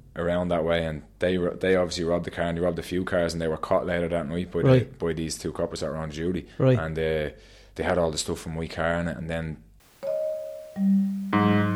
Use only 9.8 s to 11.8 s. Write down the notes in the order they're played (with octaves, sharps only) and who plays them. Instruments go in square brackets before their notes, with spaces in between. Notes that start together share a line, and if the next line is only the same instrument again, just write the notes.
[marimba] C#5 D#5
G3
[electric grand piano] G#2 [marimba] F#3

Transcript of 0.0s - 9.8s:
around that way, and they they obviously robbed the car and they robbed a few cars, and they were caught later that night by Right. the, by these two coppers that were on duty, Right. and uh, they had all the stuff from my car in it, and then.